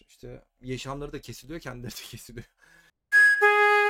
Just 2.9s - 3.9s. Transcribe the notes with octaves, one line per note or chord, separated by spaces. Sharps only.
G#6
G#4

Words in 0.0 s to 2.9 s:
İşte yaşamları da kesiliyor, kendileri de kesiliyor.